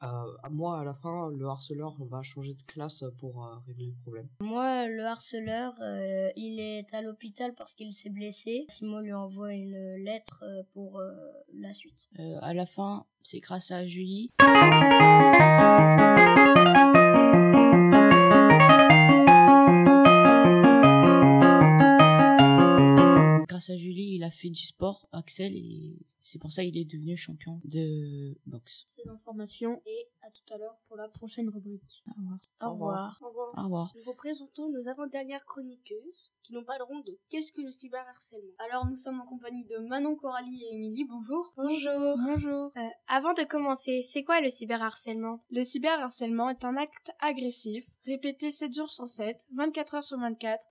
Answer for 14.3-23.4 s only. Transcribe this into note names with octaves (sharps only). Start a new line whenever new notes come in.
C#4 C#5
A#4
G#4
D#3 F4
A#4
C#4
A#4
D#3 G#4
C#4
F4
D#3 D#4
G#3 C#4
D#3
G#3 C#4
F3 G#4
A#4
C#4 G#4
C#5
F3 D#5
F5
C#4 G#5
F3 D#5
A#3 C#4
F3
A#3 C#4
F3
G#3 C#4
F3 C#5
G#3 C#4
D#3 A#4
C#5
C#4 D#5
D#5
D#3 F5
C#4
F3 G#5
C#4
F3
C#4
F3 D#5
A#3 C#4
F3
A#3 C#4
C#3 D#5
F3 C#4
C#3
F3 C#4
D#3
C#4
D#3 D#5
C#4
C#3 F5
F3 C#4
C#3
F3 C#4
D#3